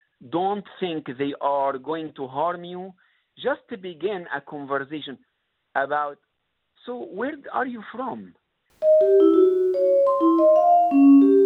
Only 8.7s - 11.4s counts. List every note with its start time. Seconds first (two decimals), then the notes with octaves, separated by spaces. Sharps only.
8.82 D#5
9.01 G4
9.20 E4
9.34 F#4
9.74 C#5
10.07 C6
10.21 E4
10.39 D#5
10.56 F5
10.91 C#4
11.21 G4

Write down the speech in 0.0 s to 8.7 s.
Don't think they are going to harm you. Just begin a conversation about so where are you from?